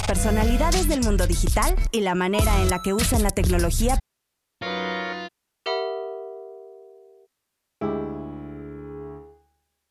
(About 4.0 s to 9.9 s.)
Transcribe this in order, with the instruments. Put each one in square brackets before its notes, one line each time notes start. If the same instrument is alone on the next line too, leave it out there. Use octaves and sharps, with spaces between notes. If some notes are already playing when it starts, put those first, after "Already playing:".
[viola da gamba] F#2 D#4 B4 [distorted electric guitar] F4 [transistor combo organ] A#4 C#5 F5
[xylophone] G4 A#4 E5 F#5 B5 D#6
[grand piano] D2 [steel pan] G#3 G4 [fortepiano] E4 [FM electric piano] G#4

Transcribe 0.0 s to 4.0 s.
personalidades del mundo digital y la manera en la que usan la tecnología